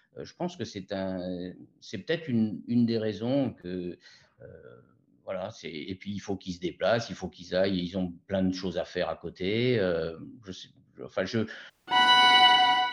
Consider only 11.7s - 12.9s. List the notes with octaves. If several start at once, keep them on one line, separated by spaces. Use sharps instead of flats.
F#5 B5